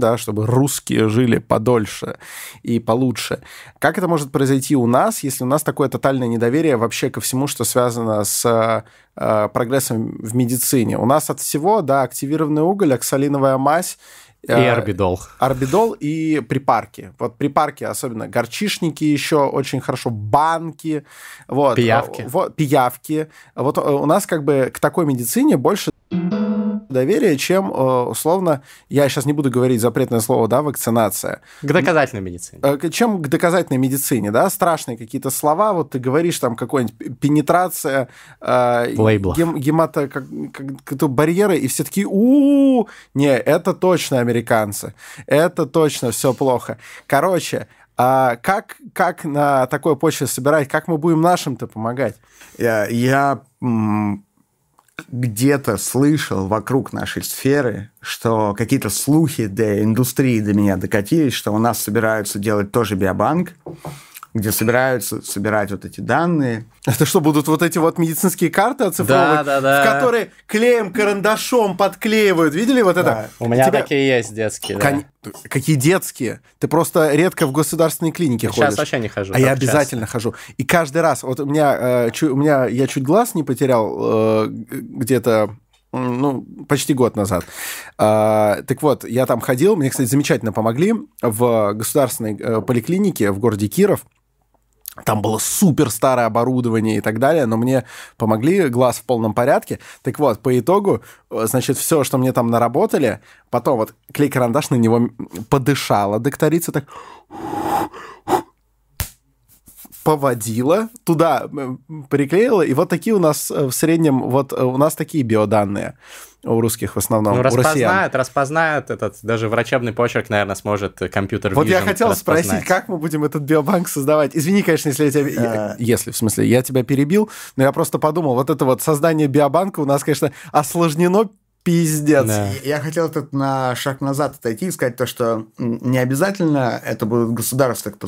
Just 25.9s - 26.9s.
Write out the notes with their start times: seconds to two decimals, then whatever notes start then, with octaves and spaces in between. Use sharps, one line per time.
26.12 F3 F#3 E4
26.31 G#3 A3 G#4 A#4 B4 E5